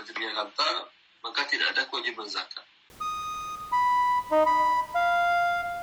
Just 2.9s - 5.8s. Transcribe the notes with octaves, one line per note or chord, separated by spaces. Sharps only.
D#6
B5
D#4
B5
F5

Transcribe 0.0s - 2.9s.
punya harta maka tidak ada kewajiban zakat.